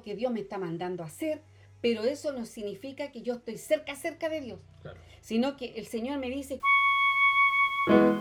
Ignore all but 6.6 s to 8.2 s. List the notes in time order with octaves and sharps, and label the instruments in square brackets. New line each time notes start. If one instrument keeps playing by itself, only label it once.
[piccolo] C#6
[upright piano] E3 G#3 B3